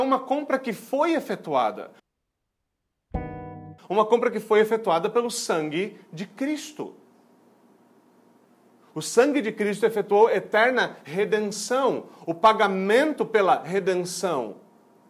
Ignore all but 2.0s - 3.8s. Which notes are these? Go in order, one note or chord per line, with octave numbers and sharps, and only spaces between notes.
G2 D3 D#3 B3